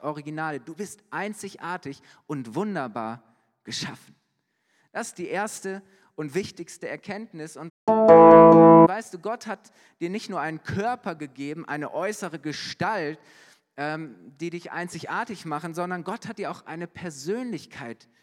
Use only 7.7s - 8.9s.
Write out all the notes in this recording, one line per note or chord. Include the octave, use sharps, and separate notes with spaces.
A3
E3
E3
E3